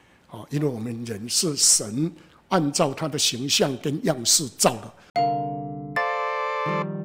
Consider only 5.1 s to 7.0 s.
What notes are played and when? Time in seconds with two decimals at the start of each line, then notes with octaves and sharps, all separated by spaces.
5.16 C2 D3 A#4 F5
5.96 A4 C5 D5 F5 A6
6.66 D#3 F3 G3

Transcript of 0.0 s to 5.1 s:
啊，因为我们人是神按照他的形象跟样式造的，